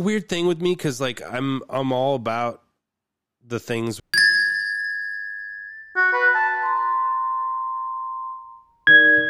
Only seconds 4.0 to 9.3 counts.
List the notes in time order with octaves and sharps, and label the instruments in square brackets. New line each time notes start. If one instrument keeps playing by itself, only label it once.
[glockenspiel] G#6 A6
[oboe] F#4
B4
A5
[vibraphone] A#5 C6
[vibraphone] D#4 A#4 D5 [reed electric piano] G#6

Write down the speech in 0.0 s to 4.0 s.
weird thing with me cuz like I'm I'm all about the things